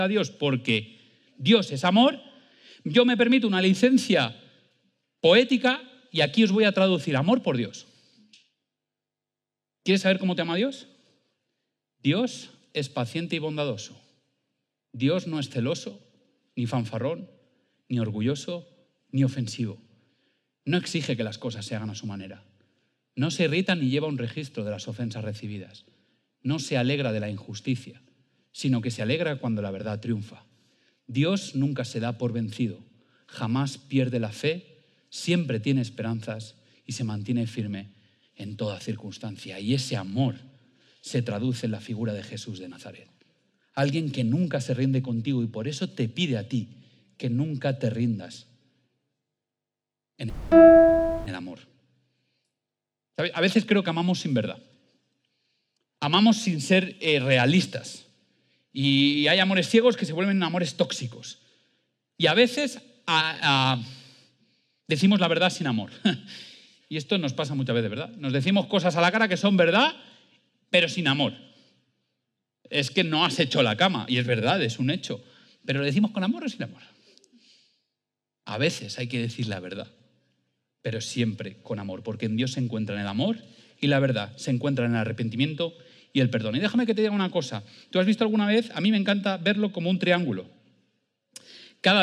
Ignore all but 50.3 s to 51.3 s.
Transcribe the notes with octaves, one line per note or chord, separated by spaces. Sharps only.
E4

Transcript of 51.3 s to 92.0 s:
el amor. A veces creo que amamos sin verdad. Amamos sin ser eh, realistas. Y hay amores ciegos que se vuelven amores tóxicos. Y a veces decimos la verdad sin amor. y esto nos pasa muchas veces, ¿verdad? Nos decimos cosas a la cara que son verdad, pero sin amor. Es que no has hecho la cama, y es verdad, es un hecho. Pero lo decimos con amor o sin amor. A veces hay que decir la verdad pero siempre con amor, porque en Dios se encuentran el amor y la verdad, se encuentran el arrepentimiento y el perdón. Y déjame que te diga una cosa, ¿tú has visto alguna vez? A mí me encanta verlo como un triángulo. Cada